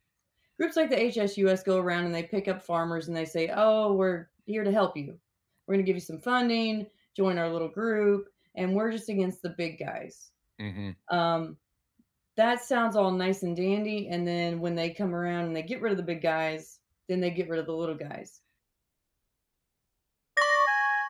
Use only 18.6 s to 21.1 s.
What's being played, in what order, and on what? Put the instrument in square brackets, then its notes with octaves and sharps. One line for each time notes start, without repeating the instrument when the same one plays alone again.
[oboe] D5 [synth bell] C#6 A#6
[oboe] G#5